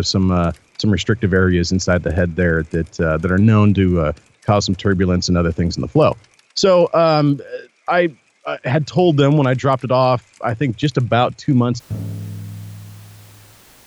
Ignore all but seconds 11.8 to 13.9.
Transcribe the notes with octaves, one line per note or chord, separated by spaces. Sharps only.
G#2 E3 G#3 C#4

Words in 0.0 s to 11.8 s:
some uh, some restrictive areas inside the head there that uh, that are known to uh, cause some turbulence and other things in the flow so um, I, I had told them when I dropped it off, I think just about two months